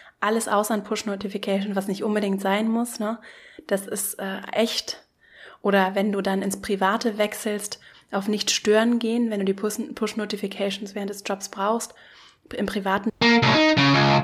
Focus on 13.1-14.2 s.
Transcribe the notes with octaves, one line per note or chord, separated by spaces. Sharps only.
A#3
C2 A2
D#4
C#3
C#2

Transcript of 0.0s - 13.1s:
Alles außer ein Push-Notification, was nicht unbedingt sein muss. Ne? Das ist äh, echt. Oder wenn du dann ins Private wechselst, auf nicht stören gehen, wenn du die Push-Notifications während des Jobs brauchst, im Privaten